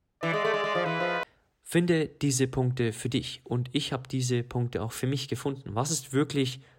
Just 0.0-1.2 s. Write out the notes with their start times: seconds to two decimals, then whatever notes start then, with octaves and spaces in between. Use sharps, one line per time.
0.23 E3 D5
0.33 G#3
0.45 A3
0.54 G#3
0.64 G#3
0.75 F3
0.85 E3 B4
1.00 F3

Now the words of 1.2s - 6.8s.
Finde diese Punkte für dich und ich habe diese Punkte auch für mich gefunden. Was ist wirklich